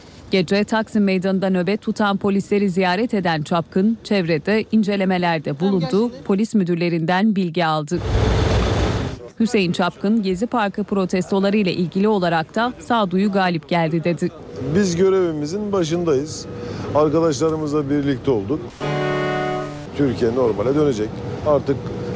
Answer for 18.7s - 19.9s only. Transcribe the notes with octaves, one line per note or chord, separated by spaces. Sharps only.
D3 F#3 G#3 F#4 C5 G#5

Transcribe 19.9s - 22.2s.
Türkiye normale dönecek. Artık